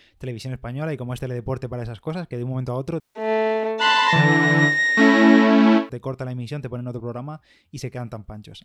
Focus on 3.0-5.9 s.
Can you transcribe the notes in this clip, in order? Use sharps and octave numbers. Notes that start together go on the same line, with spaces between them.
A3
A5 B5 C6 F#6
D3 E3 A#6
A3 C#4 E4